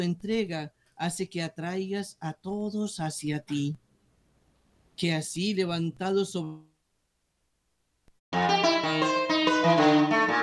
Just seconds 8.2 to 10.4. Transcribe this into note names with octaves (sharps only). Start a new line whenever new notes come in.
F2
G4
E4
D#3
C5
D#4
B4
E3
D3
A3
A#2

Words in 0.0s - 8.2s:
entrega hace que atraigas a todos hacia ti. Que así, levantado sobre